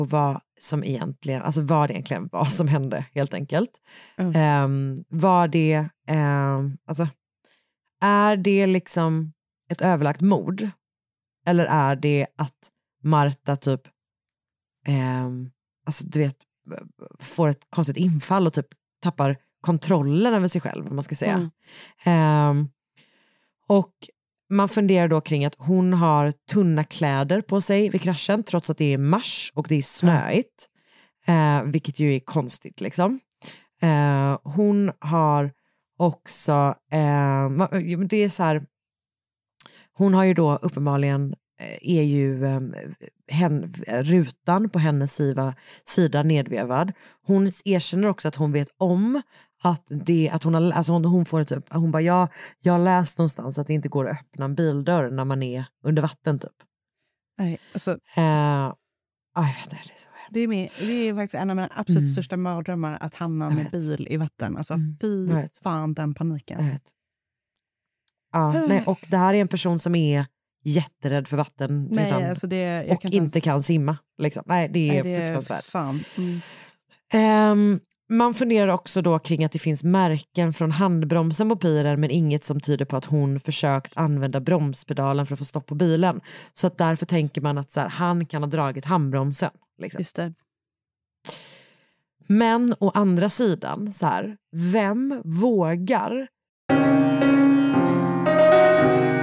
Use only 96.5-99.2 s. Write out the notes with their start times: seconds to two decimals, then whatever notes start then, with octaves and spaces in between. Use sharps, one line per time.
96.69 C3 D#3 C#4
97.21 C#4
97.73 C3 F3
98.26 D#4
98.39 D#4
98.52 F#4
98.65 F#4
98.78 C3 D#3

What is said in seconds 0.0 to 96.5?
vad som egentligen, alltså vad det egentligen var som hände helt enkelt. Mm. Ehm, var det, ehm, alltså, är det liksom ett överlagt mord? Eller är det att Marta typ, ehm, alltså du vet, får ett konstigt infall och typ tappar kontrollen över sig själv, vad man ska säga. Mm. Ehm, och man funderar då kring att hon har tunna kläder på sig vid kraschen trots att det är mars och det är snöigt. Eh, vilket ju är konstigt liksom. Eh, hon har också, eh, det är så här, hon har ju då uppenbarligen, är ju eh, hen, rutan på hennes sida, sida nedvevad. Hon erkänner också att hon vet om att, det, att hon, har, alltså hon, hon får ett, hon bara, jag, jag har läst någonstans att det inte går att öppna en bildörr när man är under vatten typ. Nej, alltså, Eh, ah, jag vet inte, det är så det, är med, det är faktiskt en av mina absolut Mm. största mardrömmar att hamna med bil i vatten. Alltså, Mm. Fy fan den paniken. Ja, nej, och det här är en person som är jätterädd för vatten Nej, redan, alltså det, jag och kan inte ens- kan simma. Liksom. Nej, det är Nej, det är fruktansvärt. fan. Mm. Ehm, man funderar också då kring att det finns märken från handbromsen på piren men inget som tyder på att hon försökt använda bromspedalen för att få stopp på bilen. Så att därför tänker man att så här, han kan ha dragit handbromsen. Liksom. Men å andra sidan, så här, vem vågar